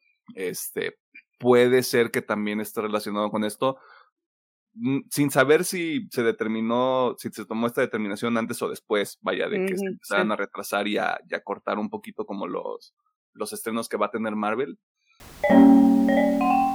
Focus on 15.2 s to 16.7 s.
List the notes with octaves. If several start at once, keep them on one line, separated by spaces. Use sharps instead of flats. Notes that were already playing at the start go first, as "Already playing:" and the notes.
D5
G3 A#3 C#4 C#5
C#5
D5
F#5
G5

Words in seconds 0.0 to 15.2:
Este, puede ser que también esté relacionado con esto. Mm, Sin saber si se determinó, si se tomó esta determinación antes o después, vaya, de que se empezaran sí. a retrasar y a, y a cortar un poquito como los, los estrenos que va a tener Marvel.